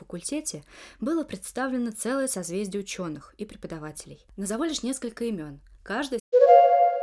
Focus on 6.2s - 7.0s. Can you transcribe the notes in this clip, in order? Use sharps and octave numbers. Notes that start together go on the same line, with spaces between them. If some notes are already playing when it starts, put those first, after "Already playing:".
B4
C#5
F5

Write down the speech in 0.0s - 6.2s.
факультете было представлено целое созвездие ученых и преподавателей. Назову лишь несколько имен, каждый